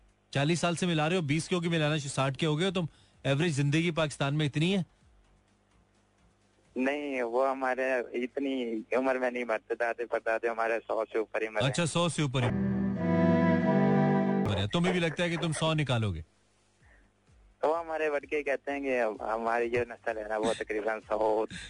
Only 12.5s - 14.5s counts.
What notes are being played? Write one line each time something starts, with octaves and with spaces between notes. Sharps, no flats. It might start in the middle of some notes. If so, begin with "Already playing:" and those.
Already playing: E2 B2 G3
G2 F3 B3 E4
D3 G3 B3 E4 G4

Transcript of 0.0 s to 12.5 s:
चालीस साल से मिला रहे हो बीस की मिलाना साठ के हो गए हो तुम। एवरेज ज़िंदगी पाकिस्तान में इतनी है? नहीं वो हमारे इतनी उम्र में नहीं परदादे हमारे सौ से ऊपर ही मरे अच्छा सौ से ऊपर ही